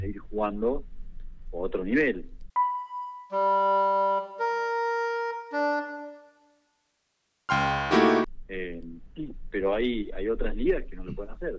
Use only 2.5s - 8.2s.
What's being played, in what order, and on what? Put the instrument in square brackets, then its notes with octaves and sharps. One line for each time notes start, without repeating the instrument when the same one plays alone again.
[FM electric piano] B5
[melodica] G3
A#4
D4
[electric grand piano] C#2 G5 C6 F6
A3 A#3 D#4 E4 F#4 G4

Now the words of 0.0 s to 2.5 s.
seguir jugando a otro nivel.